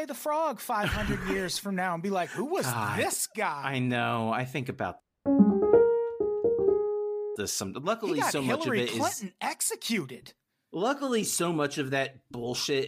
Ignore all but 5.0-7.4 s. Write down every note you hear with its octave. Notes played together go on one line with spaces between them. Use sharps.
C#4
G#3
G4
G#4
A#4
G#4
A#4
G4
G#4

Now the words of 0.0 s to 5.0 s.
the Frog 500 years from now and be like, who was God, this guy? I know. I think about